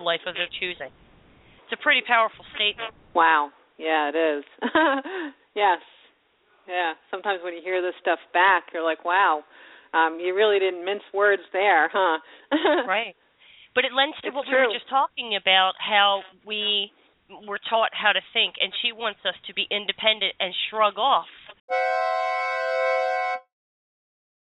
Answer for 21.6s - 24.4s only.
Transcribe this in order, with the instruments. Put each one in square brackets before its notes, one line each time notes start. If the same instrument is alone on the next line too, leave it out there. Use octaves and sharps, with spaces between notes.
[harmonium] C5 E5 F#5